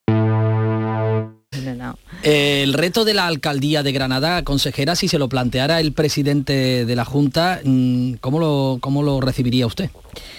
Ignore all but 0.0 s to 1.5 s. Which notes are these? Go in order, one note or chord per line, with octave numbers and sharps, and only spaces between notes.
A2